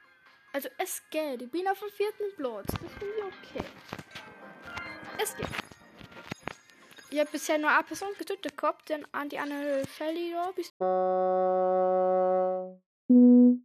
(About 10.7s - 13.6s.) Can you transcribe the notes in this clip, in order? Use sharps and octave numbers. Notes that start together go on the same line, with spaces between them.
F#3
B3